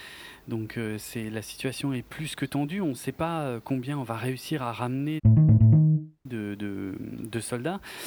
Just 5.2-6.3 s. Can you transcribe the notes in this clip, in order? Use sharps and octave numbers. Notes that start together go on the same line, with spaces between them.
A2
D#3
A2
A2
D#3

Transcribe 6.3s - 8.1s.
de, soldats.